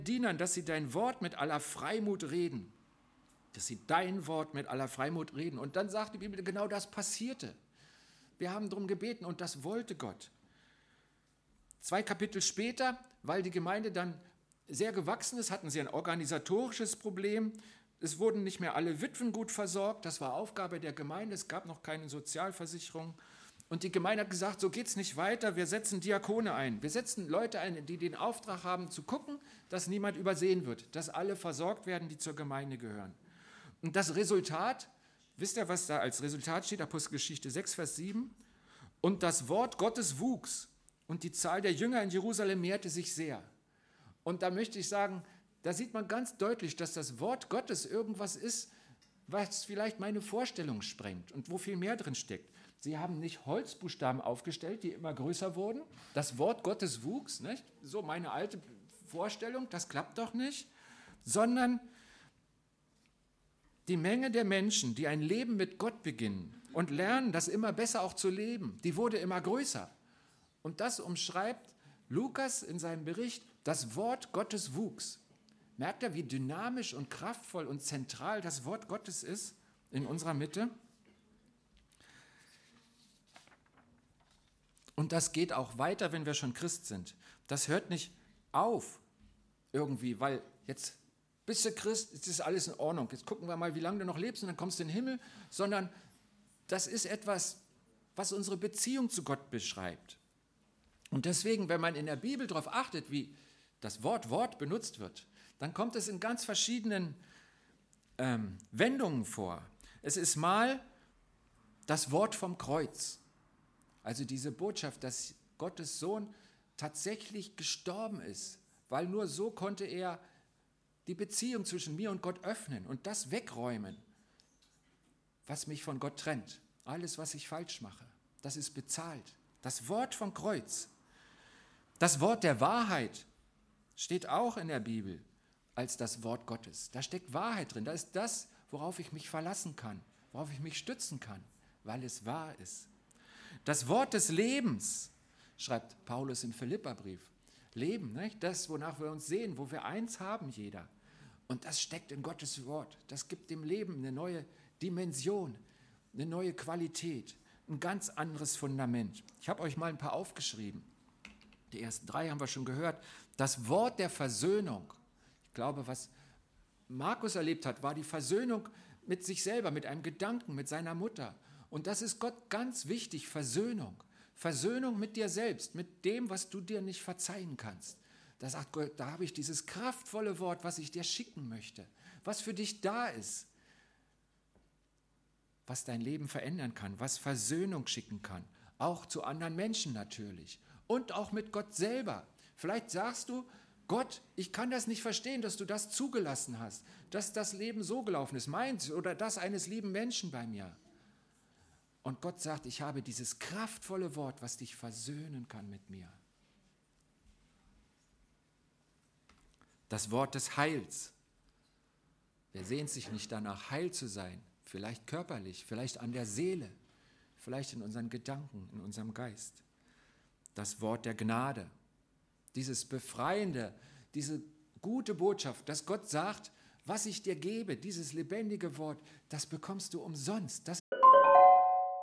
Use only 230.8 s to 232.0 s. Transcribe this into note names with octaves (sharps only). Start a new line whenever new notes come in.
C5
C6
C#5
A5
F#5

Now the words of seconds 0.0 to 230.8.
Dienern, dass sie dein Wort mit aller Freimut reden. Dass sie dein Wort mit aller Freimut reden. Und dann sagt die Bibel, genau das passierte. Wir haben darum gebeten und das wollte Gott. Zwei Kapitel später, weil die Gemeinde dann sehr gewachsen ist, hatten sie ein organisatorisches Problem. Es wurden nicht mehr alle Witwen gut versorgt. Das war Aufgabe der Gemeinde. Es gab noch keine Sozialversicherung. Und die Gemeinde hat gesagt, so geht es nicht weiter. Wir setzen Diakone ein. Wir setzen Leute ein, die den Auftrag haben, zu gucken, dass niemand übersehen wird, dass alle versorgt werden, die zur Gemeinde gehören. Und das Resultat, wisst ihr, was da als Resultat steht? Apostelgeschichte 6, Vers 7. Und das Wort Gottes wuchs und die Zahl der Jünger in Jerusalem mehrte sich sehr. Und da möchte ich sagen, da sieht man ganz deutlich, dass das Wort Gottes irgendwas ist, was vielleicht meine Vorstellung sprengt und wo viel mehr drin steckt. Sie haben nicht Holzbuchstaben aufgestellt, die immer größer wurden. Das Wort Gottes wuchs, nicht? so meine alte Vorstellung, das klappt doch nicht, sondern die Menge der Menschen, die ein Leben mit Gott beginnen und lernen, das immer besser auch zu leben, die wurde immer größer. Und das umschreibt Lukas in seinem Bericht das Wort Gottes wuchs. Merkt ihr, wie dynamisch und kraftvoll und zentral das Wort Gottes ist in unserer Mitte? Und das geht auch weiter, wenn wir schon Christ sind. Das hört nicht auf irgendwie, weil jetzt bist du Christ, jetzt ist alles in Ordnung. Jetzt gucken wir mal, wie lange du noch lebst und dann kommst du in den Himmel, sondern das ist etwas, was unsere Beziehung zu Gott beschreibt. Und deswegen, wenn man in der Bibel darauf achtet, wie das Wort Wort benutzt wird, dann kommt es in ganz verschiedenen ähm, Wendungen vor. Es ist mal das Wort vom Kreuz, also diese Botschaft, dass Gottes Sohn tatsächlich gestorben ist, weil nur so konnte er die Beziehung zwischen mir und Gott öffnen und das wegräumen, was mich von Gott trennt. Alles, was ich falsch mache, das ist bezahlt. Das Wort vom Kreuz. Das Wort der Wahrheit steht auch in der Bibel. als das Wort Gottes. Da steckt Wahrheit drin. Da ist das, worauf ich mich verlassen kann, worauf ich mich stützen kann, weil es wahr ist. Das Wort des Lebens, schreibt Paulus im Philipperbrief. Leben, nicht? das, wonach wir uns sehen, wo wir eins haben, jeder. Und das steckt in Gottes Wort. Das gibt dem Leben eine neue Dimension, eine neue Qualität, ein ganz anderes Fundament. Ich habe euch mal ein paar aufgeschrieben. Die ersten drei haben wir schon gehört. Das Wort der Versöhnung. Ich glaube, was Markus erlebt hat, war die Versöhnung mit sich selber, mit einem Gedanken, mit seiner Mutter. Und das ist Gott ganz wichtig, Versöhnung. Versöhnung mit dir selbst, mit dem, was du dir nicht verzeihen kannst. Da sagt Gott, da habe ich dieses kraftvolle Wort, was ich dir schicken möchte, was für dich da ist, was dein Leben verändern kann, was Versöhnung schicken kann, auch zu anderen Menschen natürlich und auch mit Gott selber. Vielleicht sagst du, Gott, ich kann das nicht verstehen, dass du das zugelassen hast, dass das Leben so gelaufen ist, meins oder das eines lieben Menschen bei mir. Und Gott sagt, ich habe dieses kraftvolle Wort, was dich versöhnen kann mit mir. Das Wort des Heils. Wer sehnt sich nicht danach, heil zu sein? Vielleicht körperlich, vielleicht an der Seele, vielleicht in unseren Gedanken, in unserem Geist. Das Wort der Gnade dieses Befreiende, diese gute Botschaft, dass Gott sagt, was ich dir gebe, dieses lebendige Wort, das bekommst du umsonst. Das